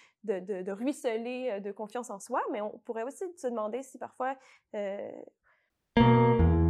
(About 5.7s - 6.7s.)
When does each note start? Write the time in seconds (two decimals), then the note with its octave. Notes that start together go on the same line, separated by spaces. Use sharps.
5.97 B2 A#3
6.39 E2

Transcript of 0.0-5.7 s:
de, de, de ruisseler euh, de confiance en soi. Mais on pourrait aussi se demander si parfois euh,